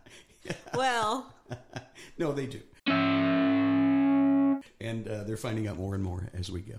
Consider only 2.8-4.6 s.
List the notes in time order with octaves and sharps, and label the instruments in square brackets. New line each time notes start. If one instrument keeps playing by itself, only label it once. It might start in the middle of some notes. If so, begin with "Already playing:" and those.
[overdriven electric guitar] C#4 E5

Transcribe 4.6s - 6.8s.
and uh, they're finding out more and more as we go.